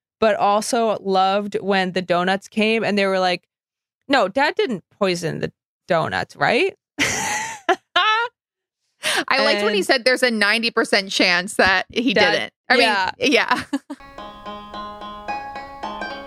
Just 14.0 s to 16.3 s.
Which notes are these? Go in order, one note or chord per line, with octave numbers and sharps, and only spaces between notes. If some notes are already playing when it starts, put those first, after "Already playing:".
Already playing: C#4
G#3
G#3
G#3
G#3
C#4 G#5
C#4
G#3 A5
G5
C#4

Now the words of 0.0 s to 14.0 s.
But also loved when the donuts came and they were like, "No, Dad didn't poison the donuts, right?" I liked when he said there's a 90% chance that he That- didn't. I yeah. mean, yeah.